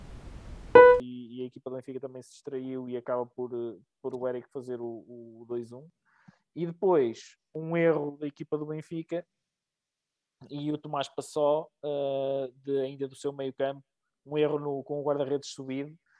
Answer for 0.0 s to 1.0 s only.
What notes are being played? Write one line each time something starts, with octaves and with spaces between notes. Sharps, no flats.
B4